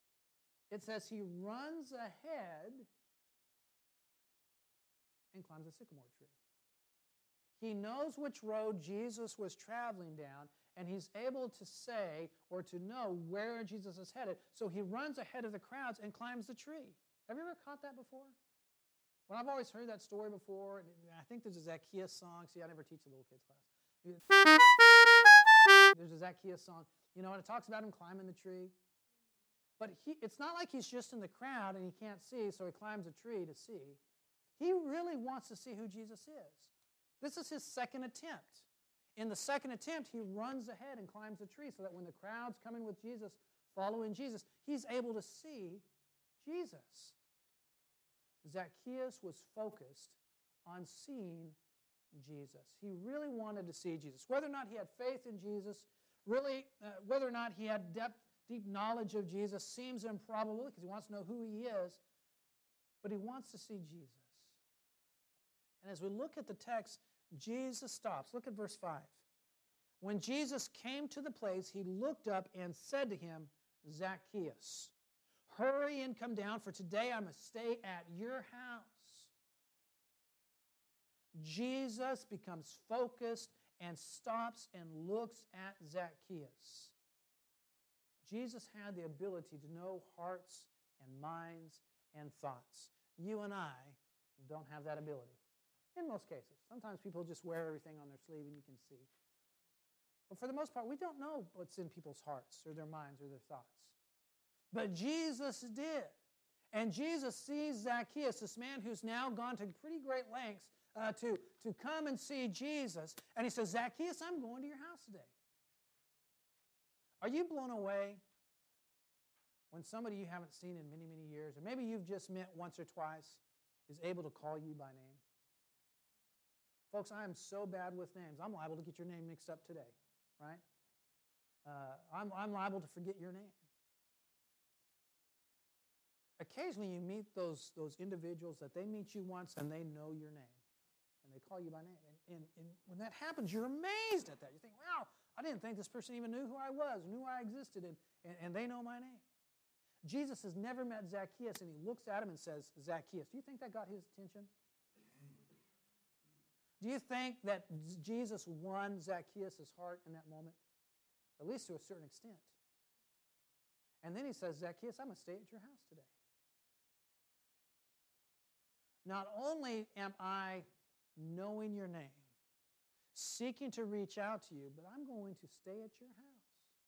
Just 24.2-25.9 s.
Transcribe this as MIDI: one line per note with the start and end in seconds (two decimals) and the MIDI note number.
24.31 24.41 67
24.45 24.55 63
24.59 24.72 83
24.79 25.02 70
25.06 25.20 70
25.25 25.39 80
25.46 25.63 81
25.67 25.88 67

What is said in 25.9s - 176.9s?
There's a Zacchaeus song, you know, and it talks about him climbing the tree. But he, it's not like he's just in the crowd and he can't see, so he climbs a tree to see. He really wants to see who Jesus is. This is his second attempt. In the second attempt, he runs ahead and climbs the tree so that when the crowd's coming with Jesus, following Jesus, he's able to see Jesus. Zacchaeus was focused on seeing Jesus. He really wanted to see Jesus. Whether or not he had faith in Jesus, really, uh, whether or not he had depth deep knowledge of Jesus seems improbable because he wants to know who he is, but he wants to see Jesus. And as we look at the text, Jesus stops. Look at verse 5. When Jesus came to the place, he looked up and said to him, Zacchaeus, hurry and come down, for today I must stay at your house. Jesus becomes focused and stops and looks at Zacchaeus. Jesus had the ability to know hearts and minds and thoughts. You and I don't have that ability in most cases. Sometimes people just wear everything on their sleeve and you can see. But for the most part, we don't know what's in people's hearts or their minds or their thoughts. But Jesus did. And Jesus sees Zacchaeus, this man who's now gone to pretty great lengths uh, to, to come and see Jesus. And he says, Zacchaeus, I'm going to your house today. Are you blown away when somebody you haven't seen in many, many years, or maybe you've just met once or twice, is able to call you by name? Folks, I am so bad with names. I'm liable to get your name mixed up today, right? Uh, I'm, I'm liable to forget your name. Occasionally, you meet those, those individuals that they meet you once and they know your name and they call you by name. And, and, and when that happens, you're amazed at that. You think, wow, I didn't think this person even knew who I was, knew I existed, and, and, and they know my name. Jesus has never met Zacchaeus, and he looks at him and says, Zacchaeus, do you think that got his attention? Do you think that Jesus won Zacchaeus' heart in that moment? At least to a certain extent. And then he says, Zacchaeus, I'm going to stay at your house today. Not only am I knowing your name, seeking to reach out to you, but I'm going to stay at your house.